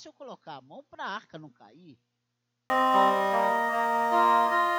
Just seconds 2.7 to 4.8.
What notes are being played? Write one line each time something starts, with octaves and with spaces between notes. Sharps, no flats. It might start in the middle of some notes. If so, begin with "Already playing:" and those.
Already playing: C4 D#5
G3
A#3
A#3
F4
F4